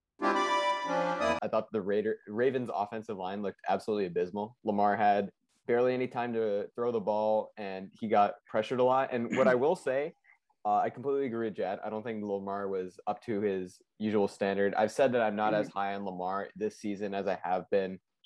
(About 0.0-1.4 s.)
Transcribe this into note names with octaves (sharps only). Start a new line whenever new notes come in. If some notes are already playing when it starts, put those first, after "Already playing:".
G#3 C4 D4 E4 F4 G4
D5 B5 D6
F3 C#4 D4
E2 A#3 E4 D5 D#6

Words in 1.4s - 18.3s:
I thought the Raider Ravens offensive line looked absolutely abysmal. Lamar had barely any time to throw the ball, and he got pressured a lot. And what I will say, uh, I completely agree with Jad. I don't think Lamar was up to his usual standard. I've said that I'm not as high on Lamar this season as I have been,